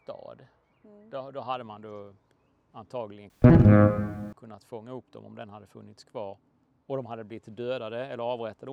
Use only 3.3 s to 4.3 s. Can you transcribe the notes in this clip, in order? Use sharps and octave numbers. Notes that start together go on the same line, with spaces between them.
B2
E3
G#2
B2
G#2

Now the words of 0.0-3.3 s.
stad. Mm. Då, då hade man då antagligen